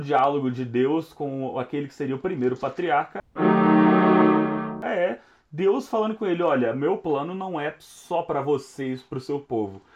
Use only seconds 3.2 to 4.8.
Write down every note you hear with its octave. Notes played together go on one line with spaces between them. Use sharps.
D#3 F#3 A3 D#4 G4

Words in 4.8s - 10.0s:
é Deus falando com ele: olha, meu plano não é só para vocês, para o seu povo.